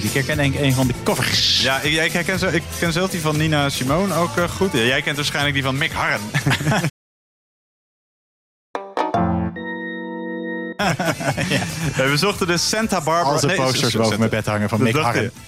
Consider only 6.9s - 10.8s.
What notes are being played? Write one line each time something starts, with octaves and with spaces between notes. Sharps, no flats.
G3
F#3 D4 D#4
F2 A2 F5
F#3 A#3 E4 B4 A#5 A#6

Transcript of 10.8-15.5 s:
ja. We zochten de Santa Barbara... Al zijn nee, posters Santa- boven mijn bed hangen van Dat Mick Harren.